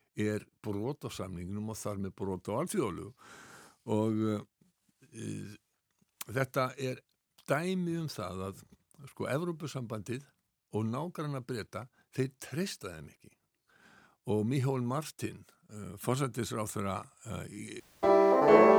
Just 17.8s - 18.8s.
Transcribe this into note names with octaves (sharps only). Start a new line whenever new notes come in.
G3 E4
C4
D3
E3 A3
F#3
G3